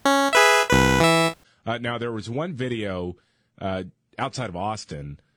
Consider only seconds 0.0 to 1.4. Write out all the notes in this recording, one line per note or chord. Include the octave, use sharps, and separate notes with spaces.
C#4
G#4 B4 E5
C2 B4
E3 E5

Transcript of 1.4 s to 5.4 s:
Uh, now there was one video uh, outside of Austin